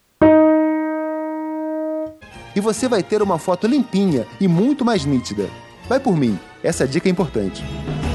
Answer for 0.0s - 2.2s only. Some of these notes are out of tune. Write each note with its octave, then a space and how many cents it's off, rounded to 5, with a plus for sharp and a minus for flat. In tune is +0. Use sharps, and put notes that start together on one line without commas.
D#4 +10